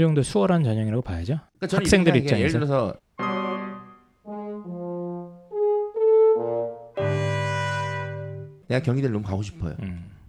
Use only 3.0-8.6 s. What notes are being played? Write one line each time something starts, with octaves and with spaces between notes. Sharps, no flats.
B2 G3 F#4 C#5 D5 C6 D#6
G#3
F3
G#4
A4
A#2
G#2 D3 C4 G4 B4 D5